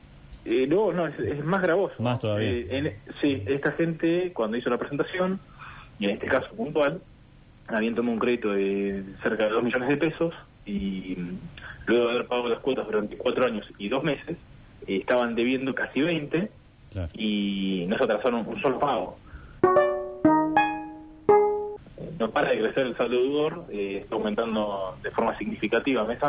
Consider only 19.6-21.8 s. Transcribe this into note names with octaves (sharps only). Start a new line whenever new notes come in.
F#4
D5
D#4
G#5
G#4